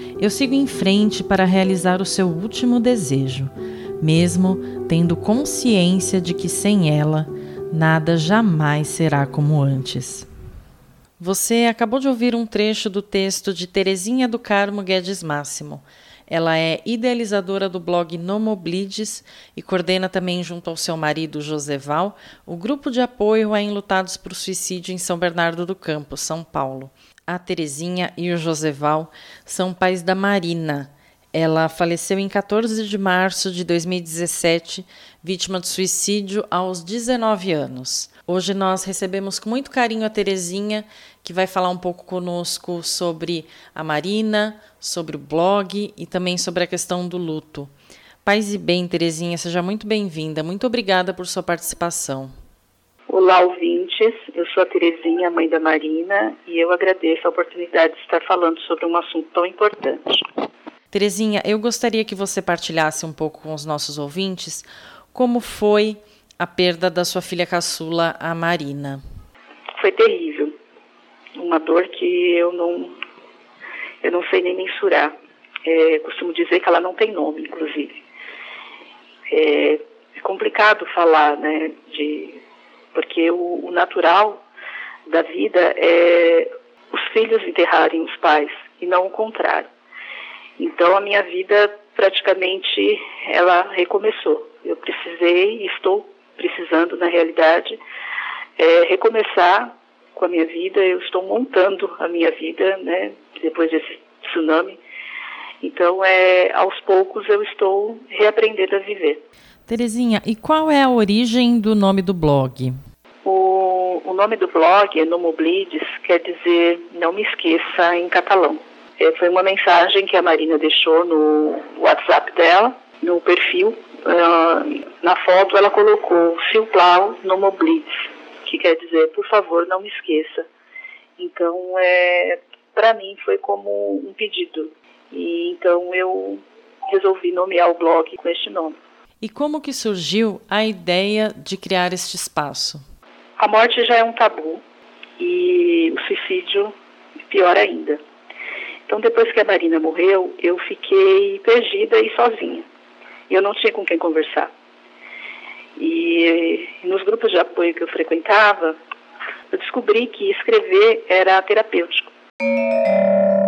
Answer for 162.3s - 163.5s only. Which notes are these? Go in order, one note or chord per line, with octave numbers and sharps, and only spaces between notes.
A#3 C#5
E5
D#5
G3 D5
G3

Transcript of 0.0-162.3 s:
eu sigo em frente para realizar o seu último desejo, mesmo tendo consciência de que sem ela, nada jamais será como antes. Você acabou de ouvir um trecho do texto de Terezinha do Carmo Guedes Máximo. Ela é idealizadora do blog Nomoblides e coordena também, junto ao seu marido Joseval, o grupo de apoio a enlutados por suicídio em São Bernardo do Campo, São Paulo. A Terezinha e o Joseval são pais da Marina. Ela faleceu em 14 de março de 2017, vítima de suicídio aos 19 anos. Hoje nós recebemos com muito carinho a Terezinha, que vai falar um pouco conosco sobre a Marina, sobre o blog e também sobre a questão do luto. Paz e bem, Terezinha, seja muito bem-vinda. Muito obrigada por sua participação. Olá, ouvintes. Eu sou a Terezinha, mãe da Marina, e eu agradeço a oportunidade de estar falando sobre um assunto tão importante. Terezinha, eu gostaria que você partilhasse um pouco com os nossos ouvintes como foi a perda da sua filha caçula, a Marina. Foi terrível. Uma dor que eu não, eu não sei nem mensurar. É, costumo dizer que ela não tem nome, inclusive. É, é complicado falar, né, de, porque o, o natural da vida é os filhos enterrarem os pais e não o contrário. Então a minha vida praticamente ela recomeçou. Eu precisei, estou precisando, na realidade, é, recomeçar com a minha vida. Eu estou montando a minha vida, né, depois desse tsunami. Então, é, aos poucos, eu estou reaprendendo a viver. Terezinha, e qual é a origem do nome do blog? O, o nome do blog é Nomoblides, quer dizer não me esqueça em catalão. É, foi uma mensagem que a Marina deixou no WhatsApp dela, no perfil, uh, na foto ela colocou Silplau no Moblitz, que quer dizer, por favor, não me esqueça. Então, é, para mim foi como um pedido. E então eu resolvi nomear o blog com este nome. E como que surgiu a ideia de criar este espaço? A morte já é um tabu e o suicídio pior ainda. Então depois que a Marina morreu, eu fiquei perdida e sozinha eu não tinha com quem conversar. E nos grupos de apoio que eu frequentava, eu descobri que escrever era terapêutico.